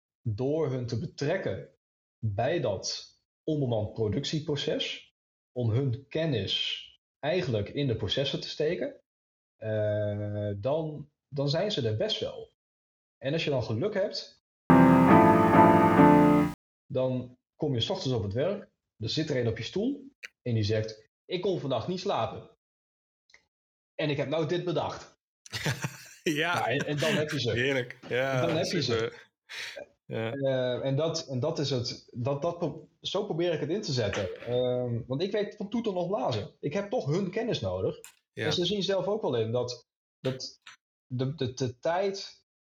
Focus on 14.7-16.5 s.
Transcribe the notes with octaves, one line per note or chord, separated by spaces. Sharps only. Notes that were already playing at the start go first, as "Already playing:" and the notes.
Already playing: F2 C3 E3 G3 C4
A1 G2 F3 A3 E4
A1 G2 F3 A3 E4
F2 D3 A3 D4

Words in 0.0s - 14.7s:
door hun te betrekken bij dat onbemand productieproces, om hun kennis eigenlijk in de processen te steken, uh, dan, dan zijn ze er best wel. En als je dan geluk hebt,